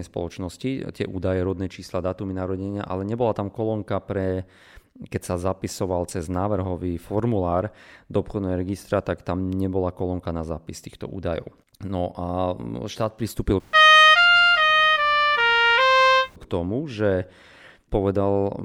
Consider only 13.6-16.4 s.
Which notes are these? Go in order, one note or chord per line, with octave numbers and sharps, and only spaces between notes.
D#5
F5
D#5
D5
A#4
C5